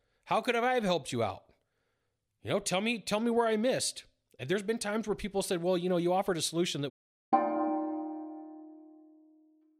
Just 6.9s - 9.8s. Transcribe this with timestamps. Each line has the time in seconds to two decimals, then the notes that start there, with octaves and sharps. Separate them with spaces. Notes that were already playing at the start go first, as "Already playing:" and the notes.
7.33 D#4 F4 D5 G5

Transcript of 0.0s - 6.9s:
How could I have helped you out? You know, tell me, tell me where I missed. And there's been times where people said, well, you know, you offered a solution that